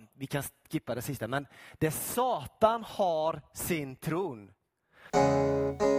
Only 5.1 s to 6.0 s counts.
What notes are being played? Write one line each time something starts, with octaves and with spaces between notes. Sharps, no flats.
E2 C#3 G#3 F#5
C#3 G#3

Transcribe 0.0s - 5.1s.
vi kan skippa det sista, men där Satan har sin tron.